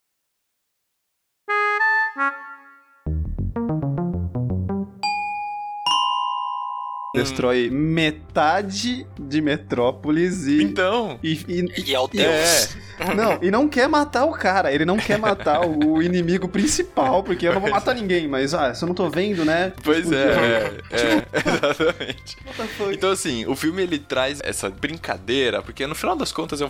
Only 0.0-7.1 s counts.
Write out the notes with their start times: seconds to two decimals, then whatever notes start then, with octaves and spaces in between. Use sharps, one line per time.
1.49 G#4
1.80 A5
2.18 C#4
3.07 D#2
3.25 D#1
3.39 F#1
3.56 A#3
3.69 D#3
3.83 C#3
3.98 F3
4.14 F2
4.35 B2
4.50 F#2
4.69 G3
5.03 G#5
5.86 B5 C6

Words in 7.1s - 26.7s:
destrói metade de Metrópolis e... Então, e, e- E é o Deus. não, e não quer matar o cara, ele não quer matar o inimigo principal, porque eu não vou matar ninguém, mas ah, se eu não tô vendo, né? Pois Tipo, é, é, é, exatamente. What the fuck? Então, assim, o filme ele traz essa brincadeira, porque no final das contas é um